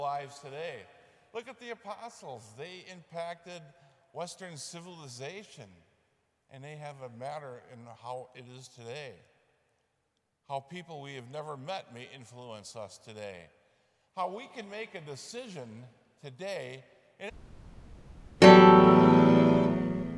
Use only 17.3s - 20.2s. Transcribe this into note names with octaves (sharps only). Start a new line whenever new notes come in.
E2 A2 F#3 G3 A4